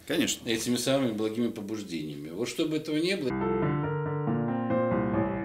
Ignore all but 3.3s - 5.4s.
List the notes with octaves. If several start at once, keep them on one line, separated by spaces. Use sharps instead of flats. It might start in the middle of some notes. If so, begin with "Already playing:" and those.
Already playing: C2
F3 A4
D3
D3 A#4
D3
A#2
C4
A#2 C5
C2
A1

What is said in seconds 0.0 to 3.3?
Конечно. этими самыми благими побуждениями. Вот чтобы этого не было,